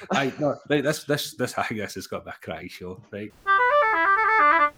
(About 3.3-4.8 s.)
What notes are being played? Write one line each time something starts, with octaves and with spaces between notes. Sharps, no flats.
G4
B4
D5
A4
E4
G4
A4
G4
A4
D4
E4
D4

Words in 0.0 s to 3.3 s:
I no, right. This this this I guess has got to be a cry show, right?